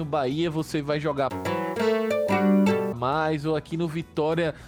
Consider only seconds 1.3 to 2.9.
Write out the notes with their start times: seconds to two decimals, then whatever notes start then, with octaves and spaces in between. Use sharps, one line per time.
1.31 F#2
1.45 E3 F#3
1.76 A3 A#3
2.10 D5
2.28 G3 D4 F#4
2.66 B2 G3 A4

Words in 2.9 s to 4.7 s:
mais, ou aqui no Vitória